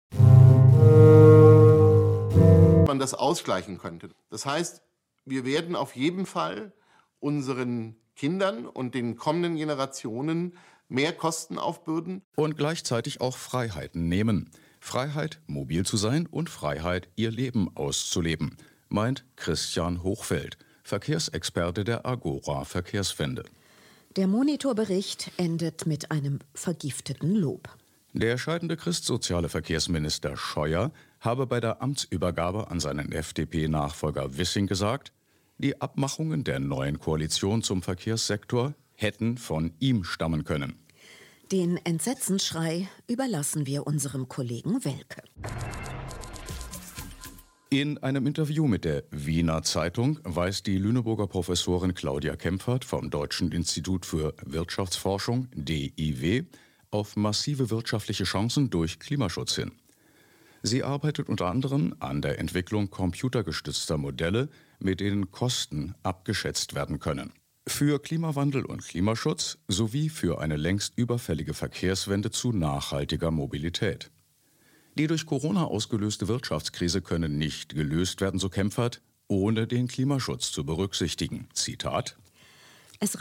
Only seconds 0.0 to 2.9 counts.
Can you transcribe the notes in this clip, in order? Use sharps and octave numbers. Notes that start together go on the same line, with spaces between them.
G#2 C3
A2 D#3
G#2
F#2 E3